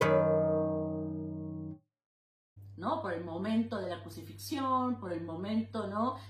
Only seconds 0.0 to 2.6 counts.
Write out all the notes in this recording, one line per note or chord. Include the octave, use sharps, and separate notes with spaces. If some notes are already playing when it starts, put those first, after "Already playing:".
F#2 D#3 B4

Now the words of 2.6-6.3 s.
¿no? Por el momento de la crucifixión, por el momento, ¿no?